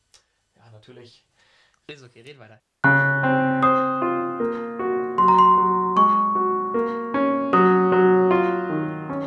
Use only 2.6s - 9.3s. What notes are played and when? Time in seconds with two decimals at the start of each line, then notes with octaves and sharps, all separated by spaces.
2.84 C#3 F#6
3.23 C4
3.63 C5 D#6
4.02 F4
4.40 A#3
4.79 F#4
5.18 F#3 C6
5.28 A#5
5.39 C6
5.58 F#3
5.96 G#3 C#6
6.35 F#4
6.74 A#3
7.14 C#4
7.53 F#3 D#6
7.92 F#3
8.31 F4
8.70 D#3
9.09 C#4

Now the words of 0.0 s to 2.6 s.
Ja, natürlich Ist okay, red weiter.